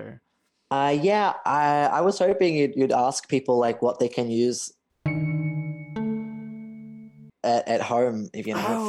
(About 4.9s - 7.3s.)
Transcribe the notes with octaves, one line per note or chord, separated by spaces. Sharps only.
D3 D#3 C#7
A3